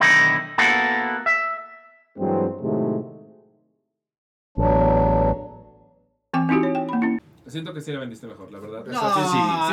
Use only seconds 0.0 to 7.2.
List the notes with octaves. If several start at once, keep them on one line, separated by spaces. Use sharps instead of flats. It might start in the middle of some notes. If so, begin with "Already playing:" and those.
B1 D3 D#3 D#4 E4
A#3 B3 E4 F#4 A4
E5
G2 E3 F#3 G#3 C4
A2 C3 D#3 F#3 G#3 A3
A1 E2 F#3 D4
E3 C4 G5 D6
C4 D#4 E4 F#4 G4
C#5
G5
A#3 B5
C#4 E4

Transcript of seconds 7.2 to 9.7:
Siento que sí la vendiste mejor, la verdad. No, O sea, sí, sí.